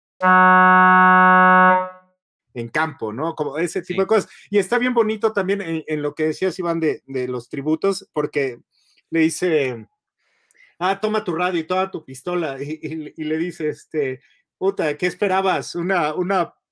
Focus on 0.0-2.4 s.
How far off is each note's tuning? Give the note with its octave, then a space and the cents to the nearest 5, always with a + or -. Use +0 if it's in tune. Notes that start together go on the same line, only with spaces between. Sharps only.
F#3 -10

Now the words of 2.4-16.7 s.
campo, ¿no? Como ese tipo de cosas. Y está bien bonito también en, lo que decías, Iván, de, de, los tributos, porque le dice, ah, toma tu radio y toda tu pistola, y, y le dice, este, puta, ¿qué esperabas? Una, una